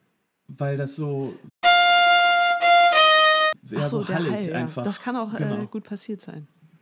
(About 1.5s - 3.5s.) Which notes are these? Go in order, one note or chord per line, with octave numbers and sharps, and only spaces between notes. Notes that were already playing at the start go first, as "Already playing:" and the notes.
F5
F5
D#5